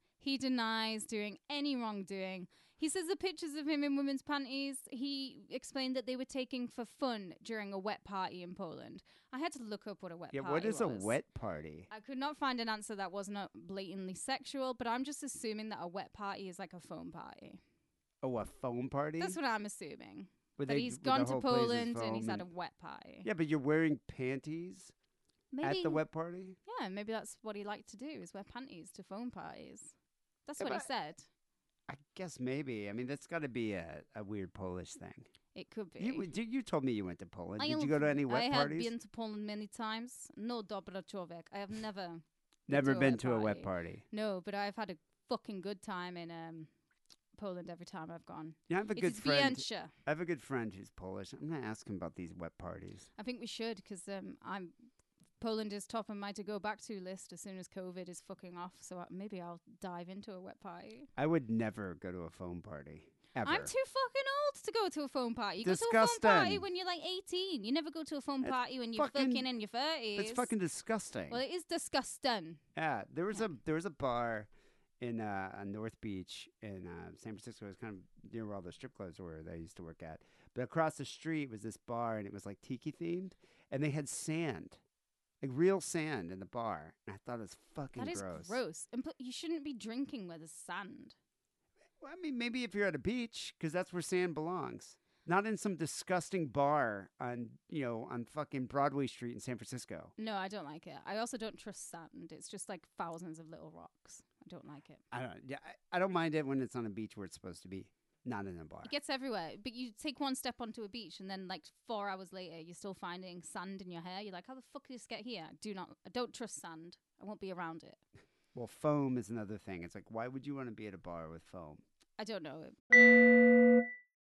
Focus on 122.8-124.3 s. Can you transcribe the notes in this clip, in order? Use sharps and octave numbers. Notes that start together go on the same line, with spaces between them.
A#3 B4 B6